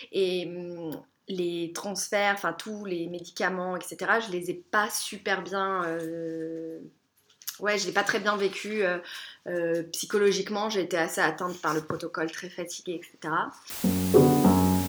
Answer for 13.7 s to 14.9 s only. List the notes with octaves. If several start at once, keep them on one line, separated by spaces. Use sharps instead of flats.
F#2
D3 B3 F#4 A4
F#2